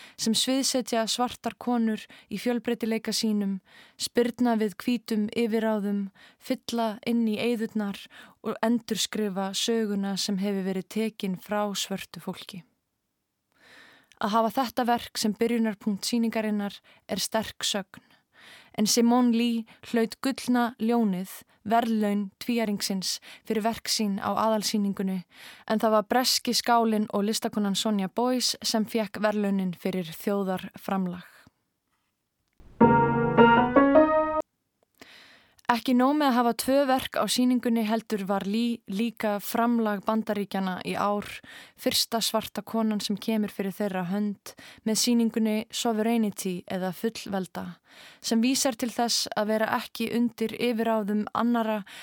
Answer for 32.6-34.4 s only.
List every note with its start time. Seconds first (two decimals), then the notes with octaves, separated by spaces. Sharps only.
32.81 E2 C#3 G#3 A#3 B3 A#4
33.38 A#3 A#4
33.57 B3 B4
33.76 C#4 C#5
33.95 D#4 D#5